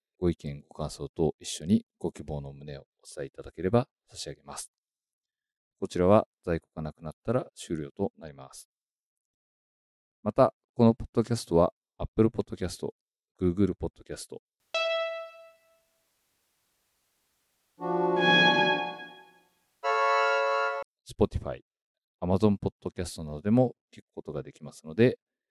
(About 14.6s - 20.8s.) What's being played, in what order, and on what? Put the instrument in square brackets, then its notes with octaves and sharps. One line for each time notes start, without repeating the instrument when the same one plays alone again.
[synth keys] E5
[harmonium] F3 D4 F#4
[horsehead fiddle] G#5
[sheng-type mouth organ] A4 C#5 F5 B5 E6 F6